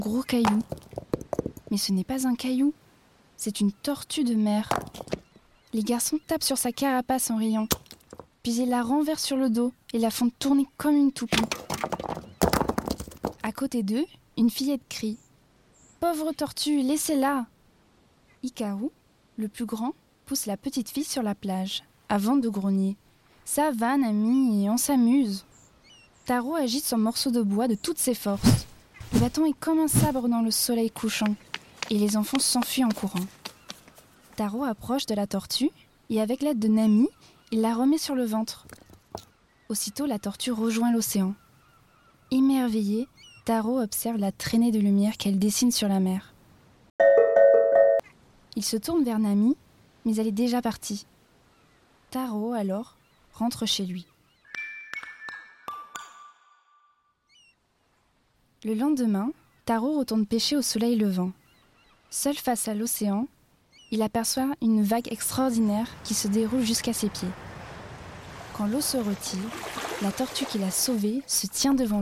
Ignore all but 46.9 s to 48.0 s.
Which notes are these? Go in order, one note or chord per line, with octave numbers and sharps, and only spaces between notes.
C#5 E5
A#4
C#5 E5
A#4
C#5 E5